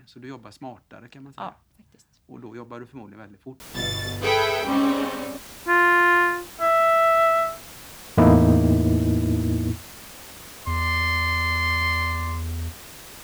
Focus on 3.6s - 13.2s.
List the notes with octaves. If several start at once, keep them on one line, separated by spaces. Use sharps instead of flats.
G1 B2 A6
G#4 A4 B4 E5 G5 B5
G#2 G3 C4 C#4
F4
E5
E2 A2 A#3 B3 D#4 E4
E2 D5 C6